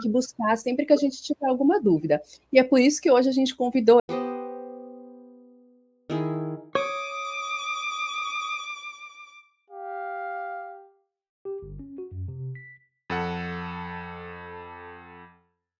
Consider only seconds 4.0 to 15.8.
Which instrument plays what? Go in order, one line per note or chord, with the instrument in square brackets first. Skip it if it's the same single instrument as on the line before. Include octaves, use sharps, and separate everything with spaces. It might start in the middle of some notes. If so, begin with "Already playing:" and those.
[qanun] B3 G4 C5 D#5
D#3 E4 G#4
[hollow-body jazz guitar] C#5 [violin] D6 [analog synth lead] D#6
[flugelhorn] G4 [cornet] F5
[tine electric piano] G4
G1
C#4
F#4
F#2
C3
B6
[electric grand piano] F2 A4 F#5